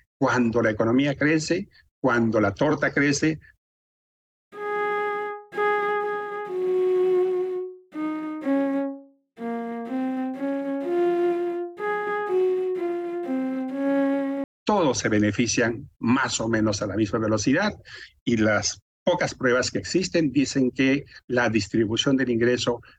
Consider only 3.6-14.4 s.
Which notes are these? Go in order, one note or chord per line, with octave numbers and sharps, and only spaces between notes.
G#4
G#4
G#4
F#4
D#4
C#4
A#3
C4
C#4
F4
G#4
F#4
F4
C4
C#4